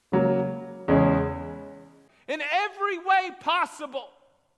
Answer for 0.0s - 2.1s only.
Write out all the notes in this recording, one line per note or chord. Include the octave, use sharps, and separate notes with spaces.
C#3 F#3 A#3
E2 C#3 G#3 C#4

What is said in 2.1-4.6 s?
in every way possible.